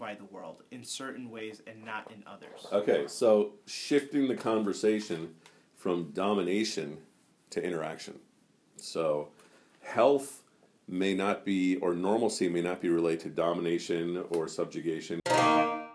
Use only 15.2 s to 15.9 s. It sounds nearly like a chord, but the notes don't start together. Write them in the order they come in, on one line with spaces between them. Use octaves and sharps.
F3 D#4 D#3 A#3